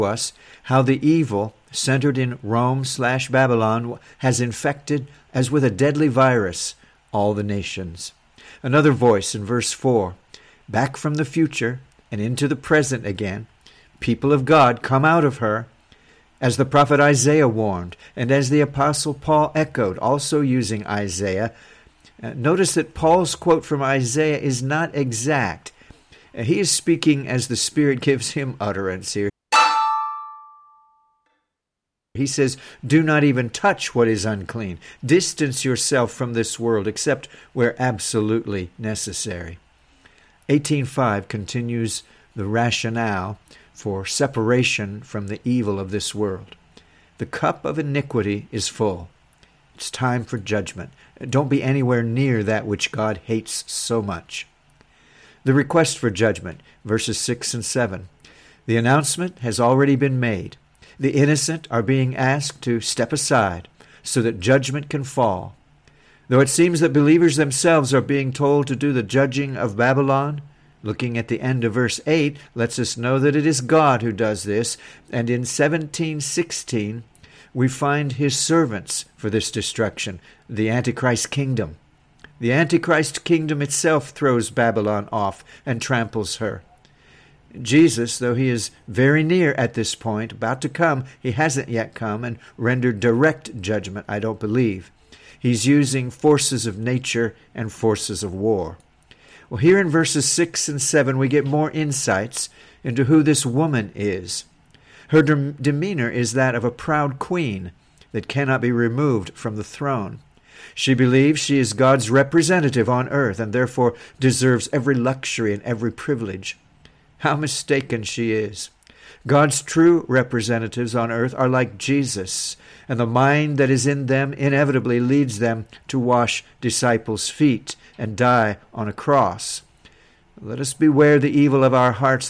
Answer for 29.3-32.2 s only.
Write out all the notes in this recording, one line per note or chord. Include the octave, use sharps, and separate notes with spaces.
A5 D6 E6